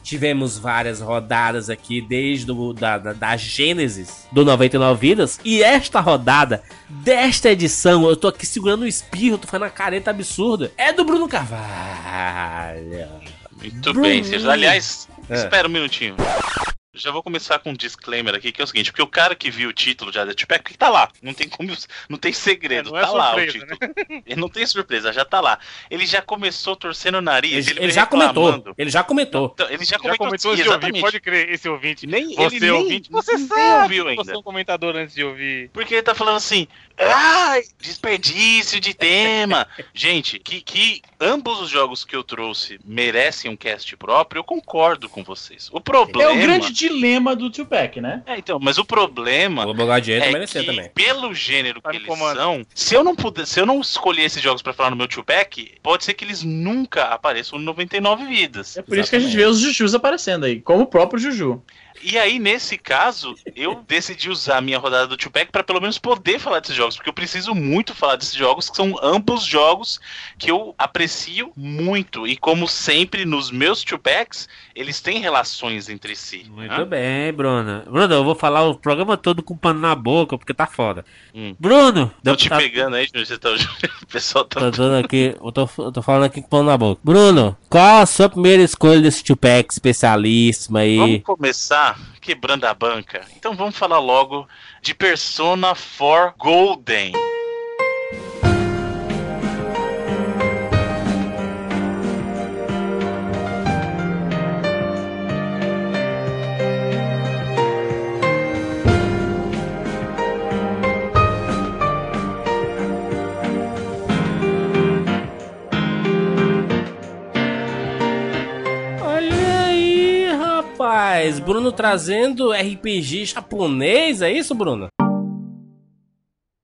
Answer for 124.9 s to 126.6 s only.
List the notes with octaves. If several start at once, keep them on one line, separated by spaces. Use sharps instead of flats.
D3 G3 A#3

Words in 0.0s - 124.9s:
Tivemos várias rodadas aqui desde o, da, da, da Gênesis do 99 Vidas e esta rodada desta edição, eu tô aqui segurando o espirro, tô fazendo uma careta absurda, é do Bruno Carvalho. Muito bem, Cês. Aliás, É. espera um minutinho. Já vou começar com um disclaimer aqui, que é o seguinte, porque o cara que viu o título já da Tupac, tá lá. Não tem como. Não tem segredo, É, não é tá lá o surpresa, título. Ele não tem surpresa, já tá lá. Ele já começou torcendo o nariz. Ele, Ele, ele já comentou, ele já comentou. Então, ele já Já comentou, comentou sim, antes de ouvir, exatamente. pode crer, esse ouvinte. Nem, Você ele nem, ouvinte, você nem sabe ouviu que ainda. você é um comentador antes de ouvir. Porque ele tá falando assim, ai, desperdício de tema. Gente, que, que ambos os jogos que eu trouxe merecem um cast próprio, eu concordo com vocês. O É problema... o grande dilema do Tupac, né? É, então, mas o problema O Globo Gladiator é merecer que, também. pelo gênero que eles são, se eu não puder, se eu não escolher esses jogos pra falar no meu Tupac, pode ser que eles nunca apareçam no 99 vidas. É por isso que a gente vê os Jujus aparecendo aí, como o próprio Juju. E aí, nesse caso, eu decidi usar a minha rodada do Tupac pra pelo menos poder falar desses jogos, porque eu preciso muito falar desses jogos, que são ambos jogos que eu aprecio muito. E como sempre, nos meus two-packs, eles têm relações entre si. Muito né? bem, Bruno. Bruno, eu vou falar o programa todo com pano na boca, porque tá foda. Hum. Bruno! Tô te tá- pegando aí, Júnior, tá... o pessoal tá... Tô dando aqui, eu tô, eu tô falando aqui com pano na boca. Bruno, qual a sua primeira escolha desse two-pack especialíssimo aí? Vamos começar quebrando a banca. Então vamos falar logo de Persona 4 Golden. Bruno trazendo RPG japonês, é isso, Bruno?